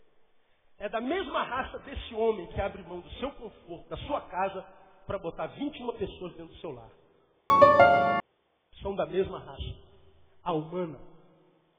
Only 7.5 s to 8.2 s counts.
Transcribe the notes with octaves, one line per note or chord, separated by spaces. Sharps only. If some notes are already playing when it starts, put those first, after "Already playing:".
Already playing: A5 C#6
D5
F5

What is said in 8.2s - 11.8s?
São da mesma raça, a humana.